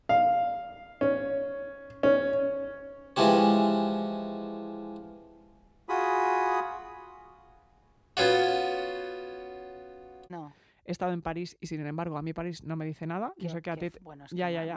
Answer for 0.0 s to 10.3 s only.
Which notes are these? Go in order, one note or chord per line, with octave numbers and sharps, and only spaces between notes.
F5
C#4
C#4
E3 F3 G#3 E4 G4 C#5
F4 F#4 G#4 B5 D#6
B3 C#4 F4 F#4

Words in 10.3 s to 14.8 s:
No. He estado en París y sin embargo a mí París no me dice nada. Yo sé que a ti... f- bueno, es ya, que ya, ya.